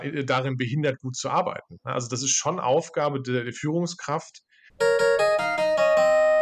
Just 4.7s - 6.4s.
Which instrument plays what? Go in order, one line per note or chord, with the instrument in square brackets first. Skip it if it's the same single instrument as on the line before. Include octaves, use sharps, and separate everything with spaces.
[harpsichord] A#4 [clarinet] C#5
[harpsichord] A#4 [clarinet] C#5
[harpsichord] G#4 [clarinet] D#5
[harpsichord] D#4 [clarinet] F5
[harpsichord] D#4 [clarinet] D#5
[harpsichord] C#4 [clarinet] D#5
[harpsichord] C4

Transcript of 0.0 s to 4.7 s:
darin behindert, gut zu arbeiten. Also das ist schon Aufgabe der, der Führungskraft,